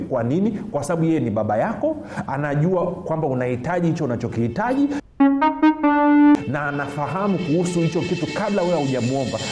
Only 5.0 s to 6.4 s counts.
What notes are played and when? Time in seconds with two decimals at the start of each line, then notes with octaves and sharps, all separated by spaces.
5.20 C#4
5.41 D#4
5.62 D#4
5.83 D4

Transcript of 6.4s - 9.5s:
na anafahamu kuhusu hicho kitu kabla wewe haujamwomba